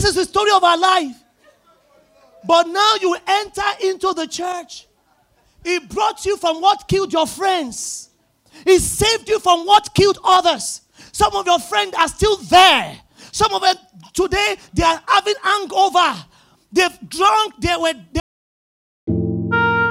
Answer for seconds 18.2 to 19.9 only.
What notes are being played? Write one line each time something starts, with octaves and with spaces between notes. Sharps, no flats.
F2 A2
A#4